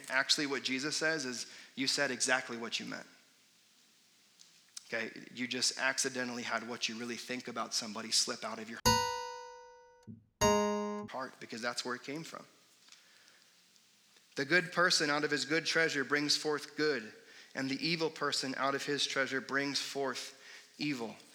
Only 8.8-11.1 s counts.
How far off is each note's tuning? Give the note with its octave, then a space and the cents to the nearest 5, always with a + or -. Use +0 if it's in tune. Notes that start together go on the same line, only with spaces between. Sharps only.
B4 +0 A#5 +0
G#3 +0 A#5 +0